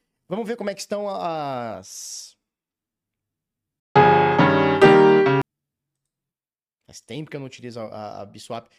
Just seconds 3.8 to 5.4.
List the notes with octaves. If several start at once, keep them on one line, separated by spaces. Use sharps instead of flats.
G1 G2 F3 G#4
G2 D#3 G3 C#4
D#3 G3 A#3 D#4 G4
C#3